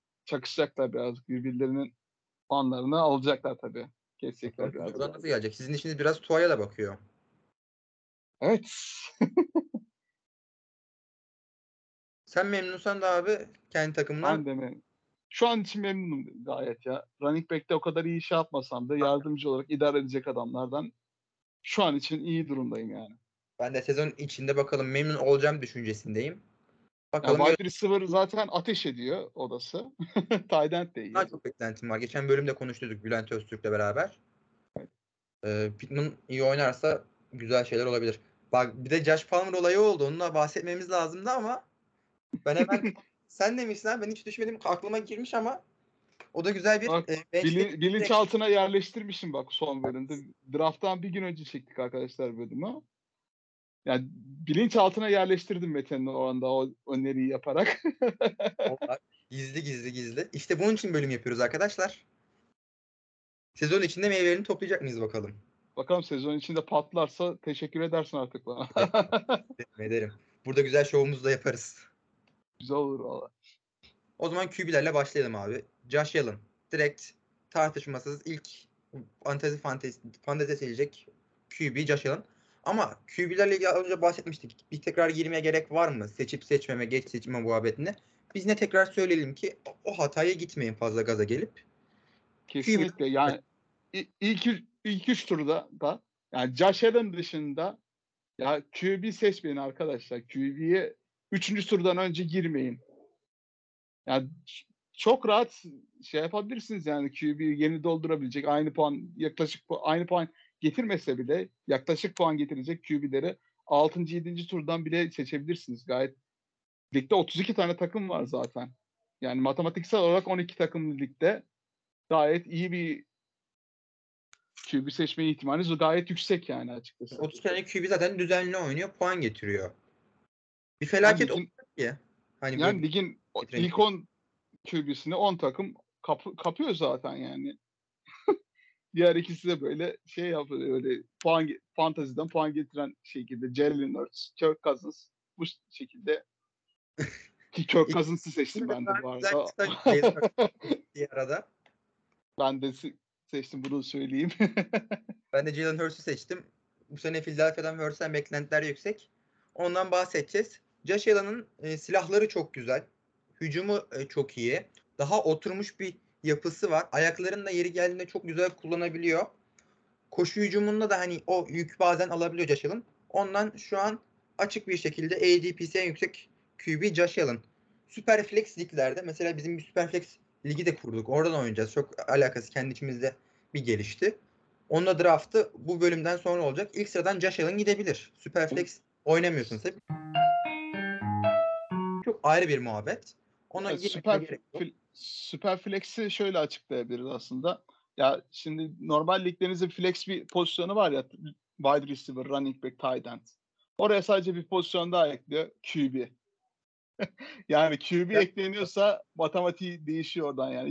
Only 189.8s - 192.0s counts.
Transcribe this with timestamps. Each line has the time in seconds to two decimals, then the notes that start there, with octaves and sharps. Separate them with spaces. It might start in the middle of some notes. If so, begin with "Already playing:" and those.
189.90 D#3
190.15 F5
190.45 D#4
190.74 G3
191.01 G#2
191.24 E5
191.71 F#3